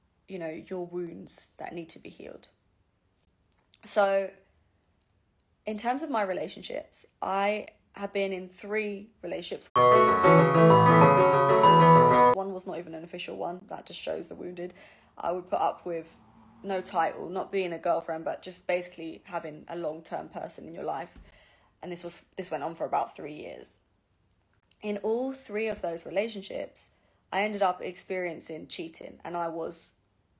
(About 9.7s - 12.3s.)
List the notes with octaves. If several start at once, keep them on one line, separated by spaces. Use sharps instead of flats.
B2 C#6
A3 F#4
F#2
E3 C#4 F#4 A4
C#3
E3 A3
A1 B5
A2 E3 B3
C#3 A5
F#3 C#4
C#3
F#3 A3
E2 B5
E3 B3
B1
B2 B3